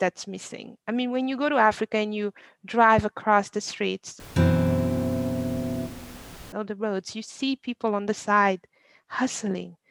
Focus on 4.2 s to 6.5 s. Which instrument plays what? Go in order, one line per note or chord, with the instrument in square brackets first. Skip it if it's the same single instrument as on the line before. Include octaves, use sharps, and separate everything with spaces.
[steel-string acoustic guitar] F#2 B2 E3 C4 D4